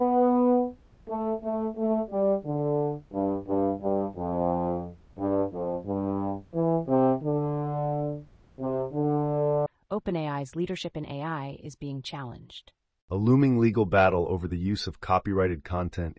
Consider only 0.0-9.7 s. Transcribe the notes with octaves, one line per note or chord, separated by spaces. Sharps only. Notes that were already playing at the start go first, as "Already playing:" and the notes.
Already playing: B3
A3
A3
A3
G3
D3
G2
G2
G2
F2
G2
F2
G2
E3
C3
D3
C3
D3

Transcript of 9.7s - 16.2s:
OpenAI's leadership in AI is being challenged. A looming legal battle over the use of copyrighted content